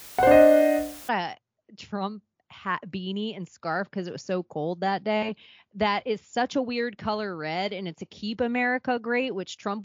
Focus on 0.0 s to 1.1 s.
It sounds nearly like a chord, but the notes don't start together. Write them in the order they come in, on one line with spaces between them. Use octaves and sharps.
F#5 C5 D4 D#5